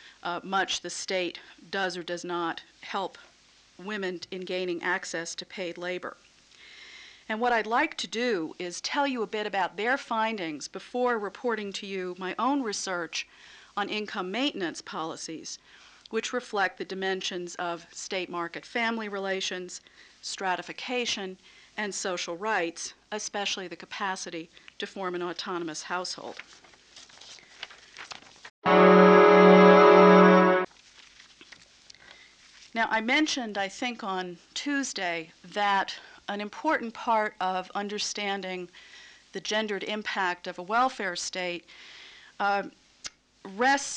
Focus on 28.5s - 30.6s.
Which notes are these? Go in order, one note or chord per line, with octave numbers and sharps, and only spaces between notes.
F#3 D4 E4 G#4